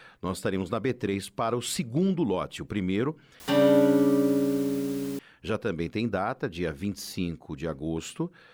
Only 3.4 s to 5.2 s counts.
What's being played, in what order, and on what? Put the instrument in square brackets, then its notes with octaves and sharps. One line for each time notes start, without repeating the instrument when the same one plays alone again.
[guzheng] C#3 G3 D4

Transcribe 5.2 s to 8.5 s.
já também tem data, dia 25 de agosto,